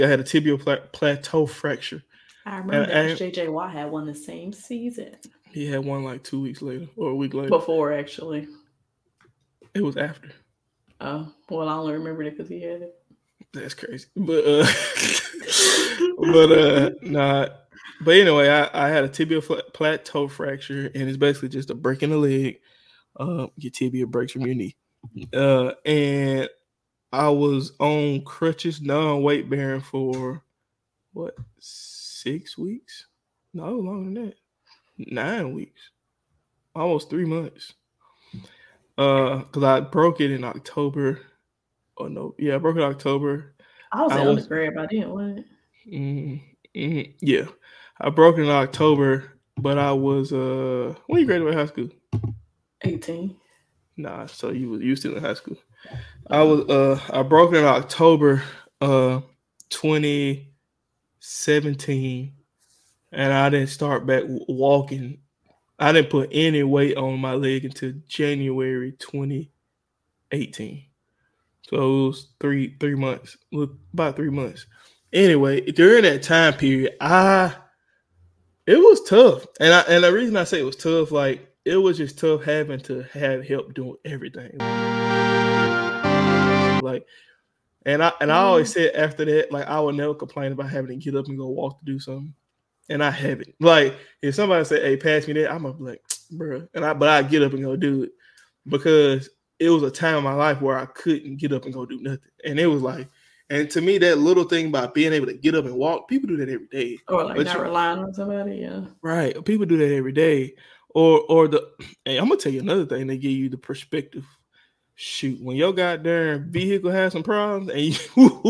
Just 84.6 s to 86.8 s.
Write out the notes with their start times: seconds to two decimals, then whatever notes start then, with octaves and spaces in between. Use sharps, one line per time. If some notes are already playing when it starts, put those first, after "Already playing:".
Already playing: A#2 G3 A#3
85.10 G4
85.57 F4
86.03 G2 D3 G3 C4 D4
86.27 F4
86.50 D5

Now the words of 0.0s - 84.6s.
I had a tibial pla- plateau fracture. I remember and, and JJ Watt had one the same season. He had one like two weeks later or a week later. Before actually. It was after. Oh well, I only remember it because he had it. That's crazy, but uh, but uh, nah. But anyway, I, I had a tibial plateau fracture, and it's basically just a break in the leg. Uh, your tibia breaks from your knee. Uh, and I was on crutches, non weight bearing for what six weeks? No, longer than that. Nine weeks. Almost three months. Uh, because I broke it in October. Oh no, yeah, I broke it in October. I was in undergrad by then, what? Mm-hmm, mm-hmm, yeah. I broke it in October, but I was uh when you graduated high school? 18. Nah, so you was you still in high school. I was uh I broke it in October uh 2017 and I didn't start back walking. I didn't put any weight on my leg until January 2018. So it was three three months, about three months. Anyway, during that time period, I it was tough, and I and the reason I say it was tough, like it was just tough having to have help doing everything.